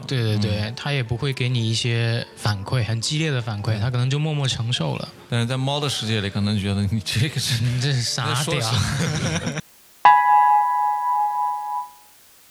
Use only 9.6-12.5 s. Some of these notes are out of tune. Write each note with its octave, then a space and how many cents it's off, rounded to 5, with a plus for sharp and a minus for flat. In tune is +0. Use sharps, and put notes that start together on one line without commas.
G#5 +10 B5 +0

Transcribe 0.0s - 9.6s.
对对对，它也不会给你一些反馈，很激烈的反馈，它可能就默默承受了。但是在猫的世界里，可能觉得你这个是， 你这是沙雕，